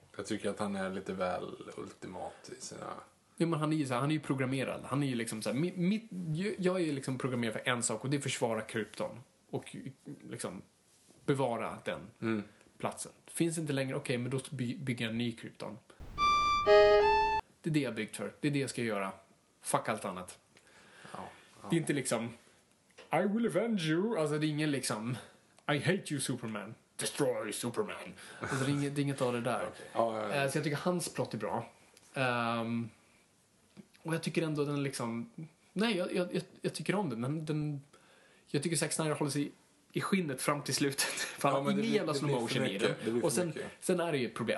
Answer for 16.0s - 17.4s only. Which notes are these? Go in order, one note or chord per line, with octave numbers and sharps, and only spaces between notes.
D6
G#4 D#5
A5